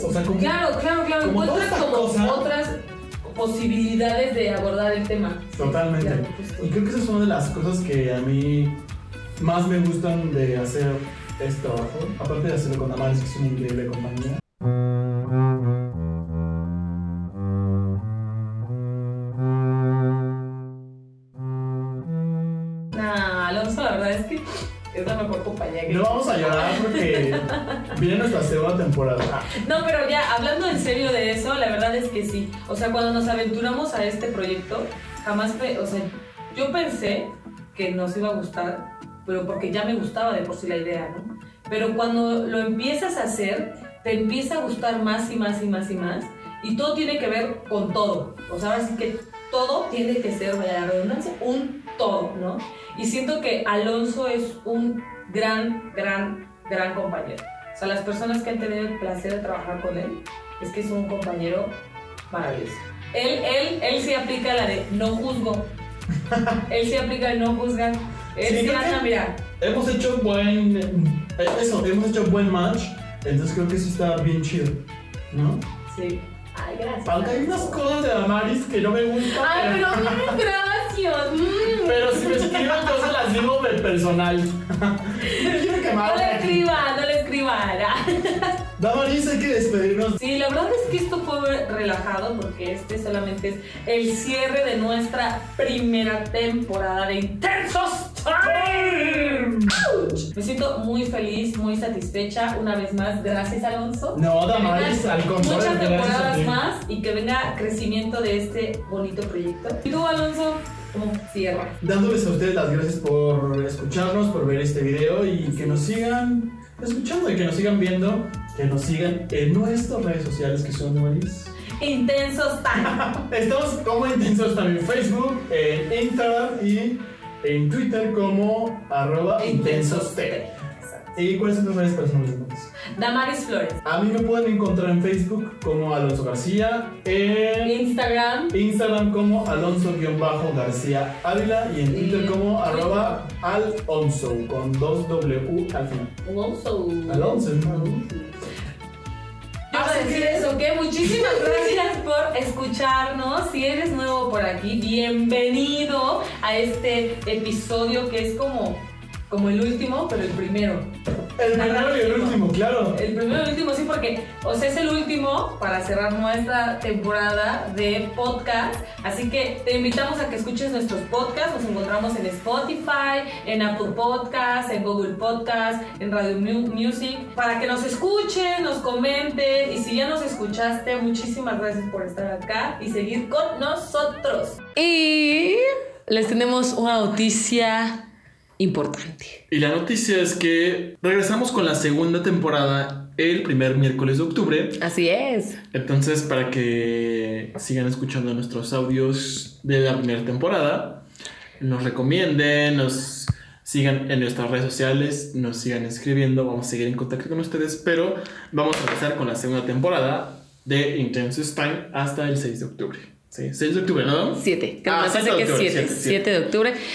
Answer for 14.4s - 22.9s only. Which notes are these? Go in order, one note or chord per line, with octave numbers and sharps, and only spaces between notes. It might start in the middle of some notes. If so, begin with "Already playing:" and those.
B2
C3
B2
E2
E2
F2
G2
A2
B2
C3
C3
E3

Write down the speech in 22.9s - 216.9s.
Nah, Alonso, la verdad es que Es la mejor compañía que No vamos a llorar porque viene nuestra segunda temporada. No, pero ya, hablando en serio de eso, la verdad es que sí. O sea, cuando nos aventuramos a este proyecto, jamás, o sea, yo pensé que nos iba a gustar, pero porque ya me gustaba de por sí la idea, ¿no? Pero cuando lo empiezas a hacer, te empieza a gustar más y más y más y más, y todo tiene que ver con todo. O sea, ahora sí que todo tiene que ser, vaya la redundancia, un todo, ¿no? Y siento que Alonso es un gran, gran, gran compañero. O sea, las personas que han tenido el placer de trabajar con él, es que es un compañero maravilloso. Él, él, él sí aplica la de no juzgo. él sí aplica el no juzgar. Él Sí, sí, anda, mira. Hemos hecho buen. eh, Eso, hemos hecho buen match. Entonces creo que eso está bien chido. ¿No? Sí. Ay, gracias. Aunque hay unas cosas de Damaris que no me gustan. Ay, pero gracias. mm. Pero si me escriben cosas las digo de personal. no le escriba, no le escriba. Damaris, hay que despedirnos. Sí, la verdad es que esto fue relajado porque este solamente es el cierre de nuestra primera temporada de Intensos Time. Ouch. Me siento muy feliz, muy satisfecha una vez más. Gracias, Alonso. No, Damaris, al contrario, Muchas temporadas más y que venga crecimiento de este bonito proyecto. ¿Y tú, Alonso? ¿Cómo cierras? Dándoles a ustedes las gracias por escucharnos, por ver este video y que nos sigan escuchando y que nos sigan viendo, que nos sigan en nuestras redes sociales que son Damaris. Intensos Time. Estamos como intensos también en Facebook, en Instagram y en Twitter como arroba intensostv. ¿Y cuáles son tus redes personales? Damaris Flores. A mí me pueden encontrar en Facebook como Alonso García, en Instagram. Instagram como Alonso-García Ávila y en Twitter como arroba Alonso con dos W al final. Alonso. Alonso, ¿no? Yo iba a decir eso, que muchísimas gracias por escucharnos. Si eres nuevo por aquí, bienvenido a este episodio que es como, como el último, pero el primero. El primero y el último, claro. El primero y el último, sí, porque, o sea, es el último para cerrar nuestra temporada de podcast. Así que te invitamos a que escuches nuestros podcasts. Nos encontramos en Spotify, en Apple Podcasts, en Google Podcasts, en Radio Mu- Music, para que nos escuchen, nos comenten. Y si ya nos escuchaste, muchísimas gracias por estar acá y seguir con nosotros. Y les tenemos una noticia importante. Y la noticia es que regresamos con la segunda temporada el primer miércoles de octubre. Así es. Entonces, para que sigan escuchando nuestros audios de la primera temporada, nos recomienden, nos sigan en nuestras redes sociales, nos sigan escribiendo, vamos a seguir en contacto con ustedes, pero vamos a empezar con la segunda temporada de Intense Time hasta el 6 de octubre. Sí, 6 de octubre, ¿no? 7, que Ah, me parece que es octubre, 7, siete, 7 de octubre.